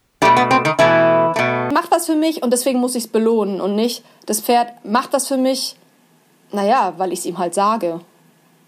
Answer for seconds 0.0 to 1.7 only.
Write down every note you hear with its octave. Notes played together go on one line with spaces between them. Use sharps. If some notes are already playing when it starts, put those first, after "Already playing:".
B2 G3 A3 G4
B3
C4
D#3 D#4
B2 E3 A3 E4
B2 A3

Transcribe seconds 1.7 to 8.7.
macht was für mich und deswegen muss ich es belohnen und nicht, das Pferd macht was für mich, naja, weil ich es ihm halt sage.